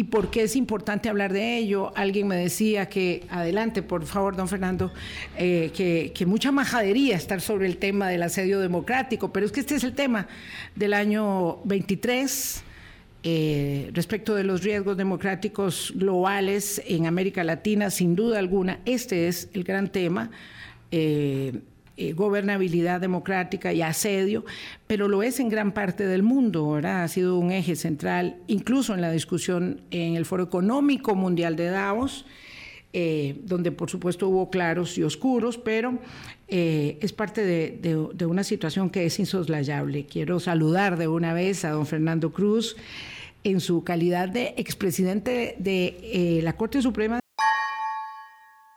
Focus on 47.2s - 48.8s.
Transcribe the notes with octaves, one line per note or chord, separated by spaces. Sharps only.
A5 C#6 G#6 A#6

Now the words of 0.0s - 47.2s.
por qué es importante hablar de ello. Alguien me decía que, adelante, por favor, don Fernando, eh, que, mucha majadería estar sobre el tema del asedio democrático, pero es que este es el tema del año 23. Eh, respecto de los riesgos democráticos globales en América Latina, sin duda alguna, este es el gran tema. Eh, gobernabilidad democrática y asedio, pero lo es en gran parte del mundo, Ha sido un eje central, incluso en la discusión en el Foro Económico Mundial de Davos, eh, donde por supuesto hubo claros y oscuros, pero eh, es parte de, una situación que es insoslayable. Quiero saludar de una vez a don Fernando Cruz en su calidad de expresidente de la Corte Suprema